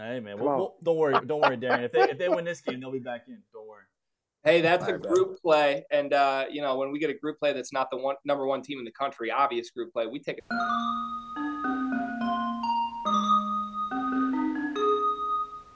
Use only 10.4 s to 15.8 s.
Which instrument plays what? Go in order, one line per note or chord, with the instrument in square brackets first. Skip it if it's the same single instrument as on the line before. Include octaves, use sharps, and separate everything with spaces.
[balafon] A#3 [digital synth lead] F6
[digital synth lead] D#6
D6
D#6
[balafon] D4
C4
A#3
[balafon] A#3 [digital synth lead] C6
[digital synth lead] A#5
[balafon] G#3 [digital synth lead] D#6
[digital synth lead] D6
D#6
[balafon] C4
C4
D#4
D4
[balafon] G#4 [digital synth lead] D#6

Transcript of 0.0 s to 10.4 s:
Hey, man. We'll, we'll, don't worry. Don't worry, Darren. If they, if they win this game, they'll be back in. Don't worry. Hey, that's a group play, and uh, you know when we get a group play that's not the one number one team in the country, obvious group play, we take